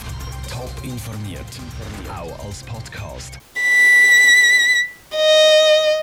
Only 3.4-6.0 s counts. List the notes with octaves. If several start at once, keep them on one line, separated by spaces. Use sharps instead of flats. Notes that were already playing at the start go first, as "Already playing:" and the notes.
B6
D#5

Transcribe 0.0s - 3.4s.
Top informiert, auch als Podcast.